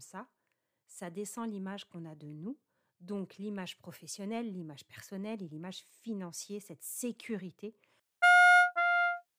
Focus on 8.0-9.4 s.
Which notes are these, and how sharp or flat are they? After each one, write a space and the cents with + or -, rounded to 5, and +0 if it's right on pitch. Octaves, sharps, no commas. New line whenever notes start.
F5 +40
F5 +5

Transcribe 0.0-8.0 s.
ça, ça descend l'image qu'on a de nous, donc l'image professionnelle, l'image personnelle et l'image financière, cette sécurité